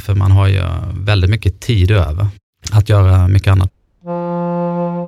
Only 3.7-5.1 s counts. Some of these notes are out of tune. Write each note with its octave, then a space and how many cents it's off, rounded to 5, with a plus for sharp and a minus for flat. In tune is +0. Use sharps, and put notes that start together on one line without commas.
F3 -10